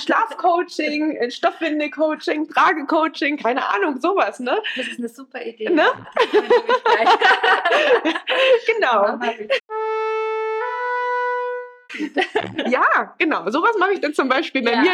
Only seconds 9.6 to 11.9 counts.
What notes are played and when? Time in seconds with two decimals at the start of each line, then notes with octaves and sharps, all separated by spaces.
9.72 A4
10.61 B4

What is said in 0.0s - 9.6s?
Schlafcoaching, ein Stoffwindelcoaching, Tragecoaching, keine Ahnung, sowas. Ne? Das ist eine super Idee. Ne? genau.